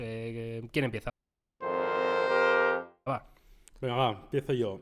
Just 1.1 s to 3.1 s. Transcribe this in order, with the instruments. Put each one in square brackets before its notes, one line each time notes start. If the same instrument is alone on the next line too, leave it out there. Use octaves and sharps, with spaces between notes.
[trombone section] G#1 F2 A#4 [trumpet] C5
[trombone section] F2 G4 A#4